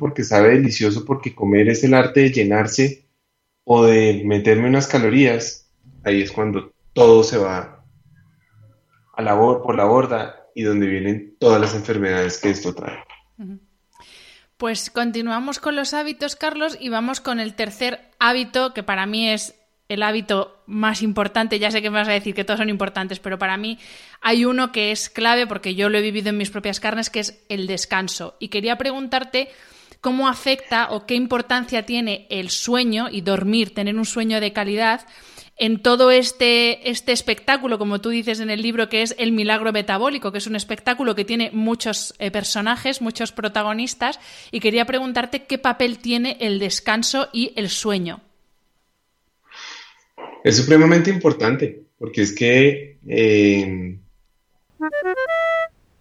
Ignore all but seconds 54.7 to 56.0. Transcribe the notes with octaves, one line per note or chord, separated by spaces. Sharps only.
D#4
D5
F#4
C5
E5